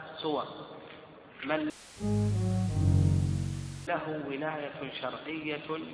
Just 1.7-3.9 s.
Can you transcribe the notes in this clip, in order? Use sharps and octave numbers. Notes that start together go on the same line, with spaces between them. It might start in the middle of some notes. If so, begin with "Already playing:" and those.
G#1 G#2 G#3
F#3
F#1 F#2 D#3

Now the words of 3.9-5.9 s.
له ولاية شرعية